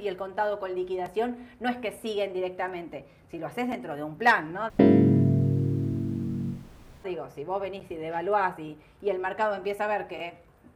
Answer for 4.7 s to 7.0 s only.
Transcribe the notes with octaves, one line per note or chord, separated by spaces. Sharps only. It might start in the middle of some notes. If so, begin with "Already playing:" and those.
G#2 C#3 F#3 A#3 E4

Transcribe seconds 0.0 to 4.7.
y el contado con liquidación no es que siguen directamente. Si lo haces dentro de un plan, ¿no?